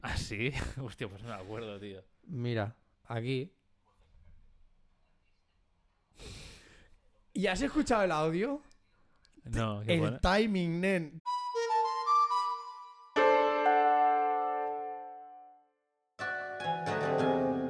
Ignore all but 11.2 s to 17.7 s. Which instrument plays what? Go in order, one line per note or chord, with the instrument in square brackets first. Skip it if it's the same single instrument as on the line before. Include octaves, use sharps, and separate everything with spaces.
[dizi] B5
A#4
A5
C6
D6
B5
[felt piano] D4 A4 C5
[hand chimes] F#5
[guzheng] F#4 D5 E5
E3 G#5
D3 F#3 A3 B4 D#5
F#3 G3 C4
E2 C3 G#5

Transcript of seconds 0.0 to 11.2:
¿Ah, sí? Hostia, pues no me acuerdo, tío. Mira, aquí. ¿Y has escuchado el audio? No, qué El timing, nen.